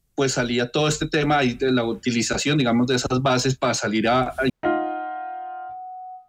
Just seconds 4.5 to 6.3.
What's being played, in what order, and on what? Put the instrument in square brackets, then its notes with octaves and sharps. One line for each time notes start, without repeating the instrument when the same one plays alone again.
[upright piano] D#4 F4 [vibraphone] F#5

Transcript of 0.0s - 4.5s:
pues salía todo este tema de la utilización, digamos, de esas bases para salir a